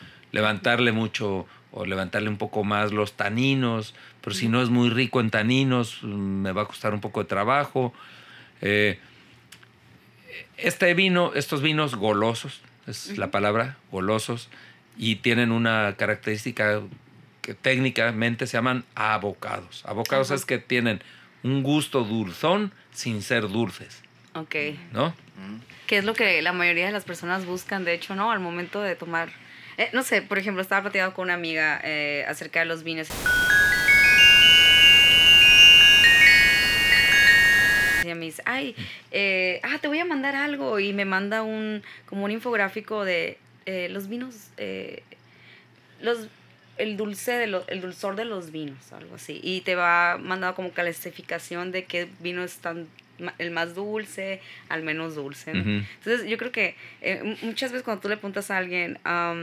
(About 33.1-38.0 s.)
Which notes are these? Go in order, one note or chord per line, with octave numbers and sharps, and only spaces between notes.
F#6
G#6
B6
C#7
D#7
F7
F#7
F#7
F7
F7
F#7
F7
D#7
F7
G#6
A#6
C#7
B6
B6
A#6
G#6
A#6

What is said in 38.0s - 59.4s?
y ella me dice, ay, eh, ah, te voy a mandar algo y me manda un, como un infográfico de eh, los vinos, los, el dulce, de lo- el dulzor de los vinos, algo así. Y te va mandando como clasificación de qué vino es tan, el más dulce al menos dulce, ¿no? Entonces, yo creo que eh, muchas veces cuando tú le preguntas a alguien,